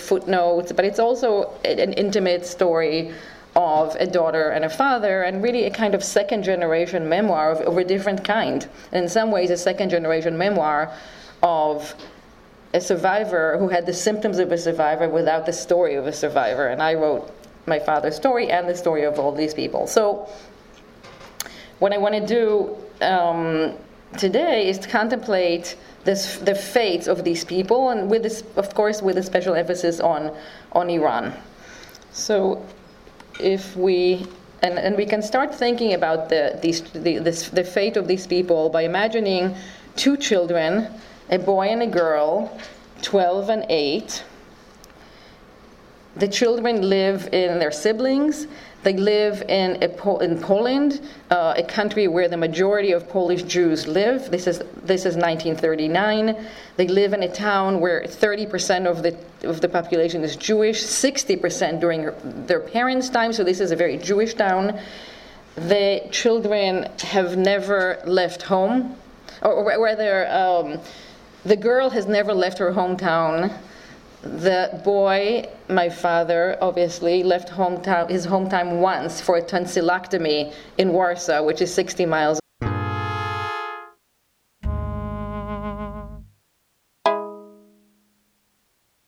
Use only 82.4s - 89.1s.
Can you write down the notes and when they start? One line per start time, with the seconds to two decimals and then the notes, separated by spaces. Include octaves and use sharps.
82.62 G2 A#2 F4 G#4 A4
84.63 G#1 D2 G#3
87.06 G#3 E4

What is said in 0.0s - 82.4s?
footnotes, but it's also an intimate story of a daughter and a father, and really a kind of second generation memoir of, of a different kind. And in some ways, a second generation memoir of a survivor who had the symptoms of a survivor without the story of a survivor. And I wrote my father's story and the story of all these people. So, what I want to do um, today is to contemplate this, the fates of these people, and with this, of course, with a special emphasis on on Iran. So, if we and, and we can start thinking about the, these, the, this, the fate of these people by imagining two children a boy and a girl, 12 and 8. The children live in their siblings. They live in, in Poland, uh, a country where the majority of Polish Jews live. This is, this is 1939. They live in a town where 30% of the, of the population is Jewish, 60% during their parents' time, so this is a very Jewish town. The children have never left home, or, or rather, um, the girl has never left her hometown. The boy, my father, obviously left hometown, his hometown once for a tonsillectomy in Warsaw, which is 60 miles